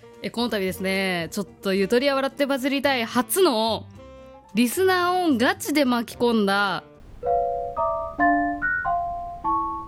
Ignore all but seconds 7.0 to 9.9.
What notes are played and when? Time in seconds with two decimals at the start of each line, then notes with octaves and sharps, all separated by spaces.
7.23 B4 C#5 F5
7.77 D5 E5 A#5 D6 D#6
8.18 D4 D5 F5 C6 A6
8.62 F6 F#6 A#6
8.85 F5 G5 C6
9.44 E4 A5 C#6